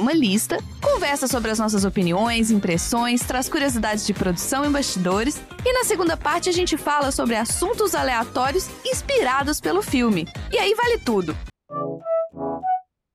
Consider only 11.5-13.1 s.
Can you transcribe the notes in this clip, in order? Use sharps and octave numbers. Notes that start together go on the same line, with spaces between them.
E2 C#3 E3 D5
E5
E2 C#3 E3
F#5